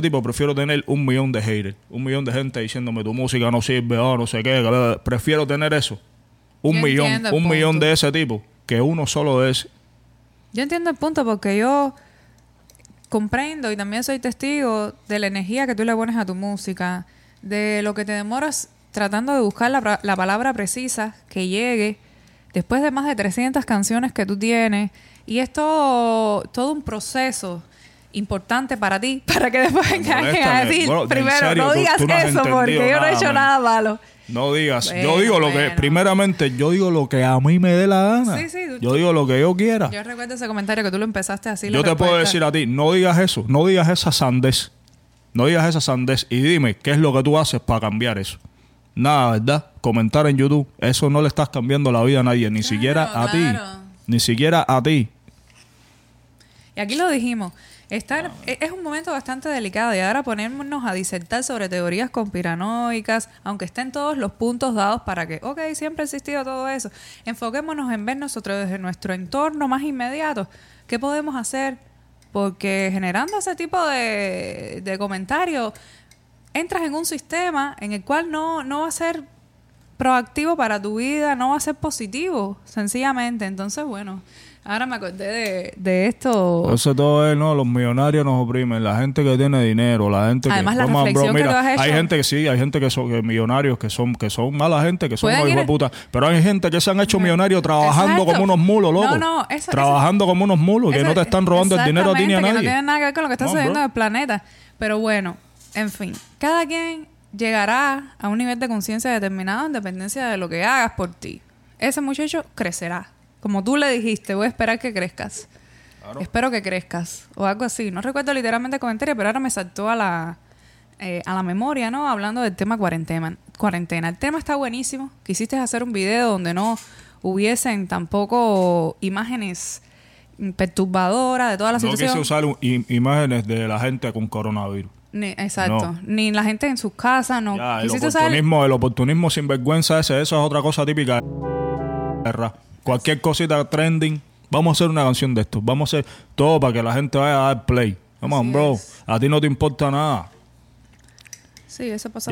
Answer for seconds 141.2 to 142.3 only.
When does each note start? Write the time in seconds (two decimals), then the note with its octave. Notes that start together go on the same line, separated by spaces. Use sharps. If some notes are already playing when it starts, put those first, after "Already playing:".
Already playing: D2 C#3 E3
141.42 G4 B4
141.78 E4 G4